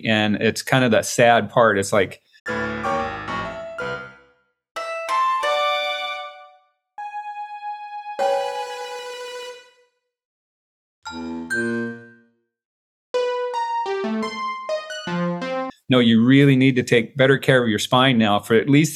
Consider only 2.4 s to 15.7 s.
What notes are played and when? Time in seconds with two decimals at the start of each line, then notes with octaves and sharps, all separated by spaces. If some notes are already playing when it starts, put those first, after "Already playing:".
2.46 D2 A2 B4 F6 G#6 A6
2.83 D#2 A#4 C#5 G5 C#6 D6
2.99 G#1
3.28 A1 F2 C#6
3.45 E5
3.78 C2 B4 F6
4.76 E5
5.09 A5 C6
5.43 D5 F#5 D6
6.98 G#5
8.19 B4 C#5 G5
11.06 E2 A5 F6
11.50 A#2 F#6 G6
13.14 B4
13.54 A#5
13.86 G4
14.04 A3
14.23 C6
14.69 D#5
14.90 F#6
15.07 F3
15.42 C4